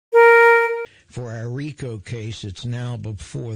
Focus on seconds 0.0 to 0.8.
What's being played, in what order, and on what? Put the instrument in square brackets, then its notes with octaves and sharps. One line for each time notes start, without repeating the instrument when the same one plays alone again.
[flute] A#4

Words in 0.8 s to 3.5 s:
for our RICO case. It's now before